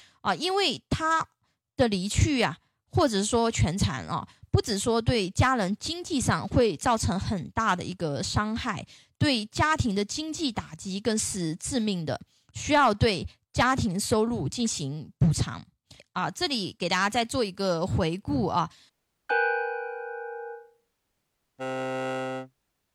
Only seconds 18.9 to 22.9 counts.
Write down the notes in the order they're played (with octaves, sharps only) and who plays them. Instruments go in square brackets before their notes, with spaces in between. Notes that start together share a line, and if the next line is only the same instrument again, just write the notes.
[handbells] A#4 B4 G5 G#5 F#6 G6
[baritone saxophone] C3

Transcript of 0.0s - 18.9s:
啊，因为他的离去啊，或者说全残啊，不止说对家人经济上会造成很大的一个伤害，对家庭的经济打击更是致命的，需要对家庭收入进行补偿啊。这里给大家再做一个回顾啊，